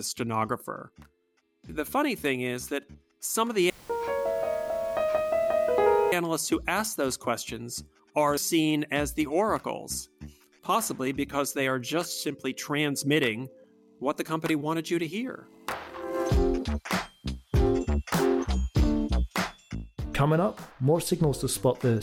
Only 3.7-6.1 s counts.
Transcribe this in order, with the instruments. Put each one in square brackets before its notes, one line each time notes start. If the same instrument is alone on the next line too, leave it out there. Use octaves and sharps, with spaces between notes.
[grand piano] A#4
C#5
E5
D#5
E5
D#5
D#5
E5
D#5
B4
G#4
A#4